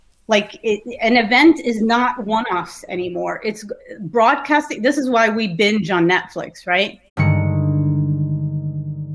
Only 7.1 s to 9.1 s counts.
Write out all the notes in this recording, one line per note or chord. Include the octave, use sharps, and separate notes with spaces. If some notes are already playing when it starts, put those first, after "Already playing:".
G2 D3 D#3 G#3 C#7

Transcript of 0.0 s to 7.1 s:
Like it, an event is not one-offs anymore. It's broadcasting. This is why we binge on netflix right?